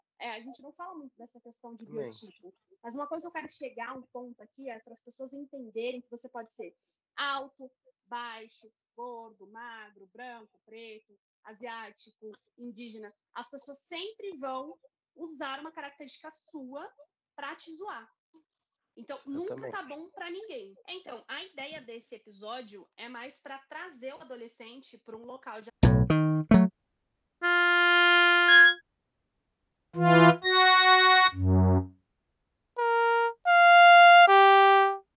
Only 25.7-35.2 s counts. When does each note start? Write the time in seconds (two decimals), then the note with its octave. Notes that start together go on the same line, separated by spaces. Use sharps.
25.83 B1 A2
26.10 D#3
26.51 F#3 A3
27.43 F4
28.48 G#6
29.96 E3 F4
30.44 F#4 A#6
31.35 F#2
32.78 A#4
33.48 F5
34.28 G4